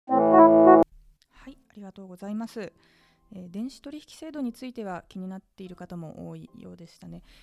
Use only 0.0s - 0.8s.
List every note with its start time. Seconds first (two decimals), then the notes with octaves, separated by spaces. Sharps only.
0.10 A2 E3 C4
0.32 F#4
0.38 E4
0.66 F#4